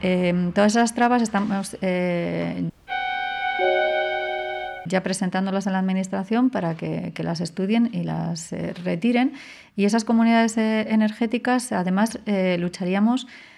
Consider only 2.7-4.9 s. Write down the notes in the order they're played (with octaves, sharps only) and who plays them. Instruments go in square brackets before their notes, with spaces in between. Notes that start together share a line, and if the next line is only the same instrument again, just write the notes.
[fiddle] F#5 G5
[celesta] F#4 C#5 D#5